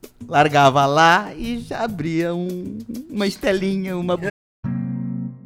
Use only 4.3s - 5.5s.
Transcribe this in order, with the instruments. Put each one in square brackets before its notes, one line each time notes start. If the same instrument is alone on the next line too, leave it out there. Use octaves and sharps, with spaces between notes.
[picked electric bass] C3 F#3 A#3 C4